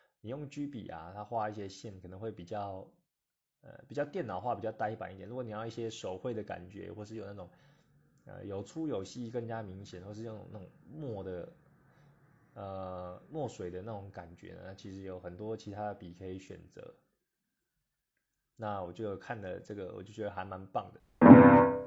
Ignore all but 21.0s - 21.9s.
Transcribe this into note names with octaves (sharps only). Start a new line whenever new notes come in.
E2 G2 C3